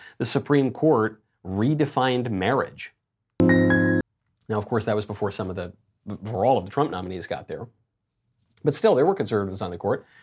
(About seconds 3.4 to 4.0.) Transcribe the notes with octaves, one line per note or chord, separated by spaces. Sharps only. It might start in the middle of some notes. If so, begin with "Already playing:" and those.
Already playing: G#2 F3 C4
A#6
G#6